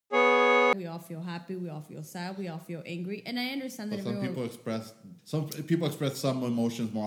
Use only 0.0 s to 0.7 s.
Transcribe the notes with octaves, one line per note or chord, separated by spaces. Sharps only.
B3 G#4 C#5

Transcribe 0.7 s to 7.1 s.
We all feel happy, we all feel sad, we all feel angry. And I understand But that some everyone people express some people express some emotions more